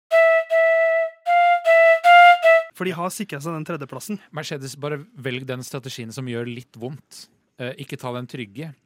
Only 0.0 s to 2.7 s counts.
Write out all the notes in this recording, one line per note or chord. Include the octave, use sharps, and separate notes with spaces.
E5
E5
F5
E5
F5
E5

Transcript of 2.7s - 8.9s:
For de har sikra seg den tredjeplassen. Mercedes, bare velg den strategien som gjør litt vondt. Eh, ikke ta den trygge,